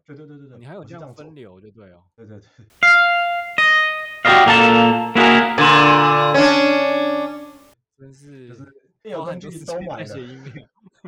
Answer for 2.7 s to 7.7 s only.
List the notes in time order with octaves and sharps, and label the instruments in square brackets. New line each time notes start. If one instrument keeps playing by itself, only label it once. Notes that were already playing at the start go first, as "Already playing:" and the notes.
[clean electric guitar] F5
D#5
F#4 G4 B4 D5 D#5 F5
A#2 A#3 A4 A5
A#3 E4 F#4 G#4 A#4
[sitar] A#2 D3
C#4 D4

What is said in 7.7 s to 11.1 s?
真是就是电邮工具都买了，